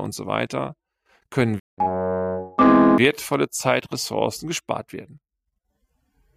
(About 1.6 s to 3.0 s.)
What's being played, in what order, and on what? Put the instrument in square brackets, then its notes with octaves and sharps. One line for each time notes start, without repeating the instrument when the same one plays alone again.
[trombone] F#2 [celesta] G#5
[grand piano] E3 B3 C4 [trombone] G#3 [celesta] D6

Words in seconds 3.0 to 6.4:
wertvolle Zeitressourcen gespart werden.